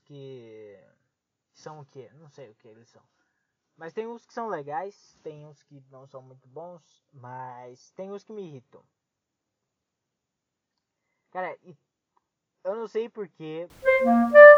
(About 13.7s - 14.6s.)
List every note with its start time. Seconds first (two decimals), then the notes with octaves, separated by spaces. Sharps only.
13.85 C5
14.03 A#3
14.34 D5